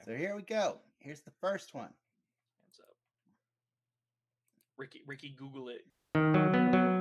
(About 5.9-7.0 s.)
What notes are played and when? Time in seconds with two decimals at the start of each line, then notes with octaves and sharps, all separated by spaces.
6.15 D#3
6.34 F#3
6.54 B3
6.73 F#3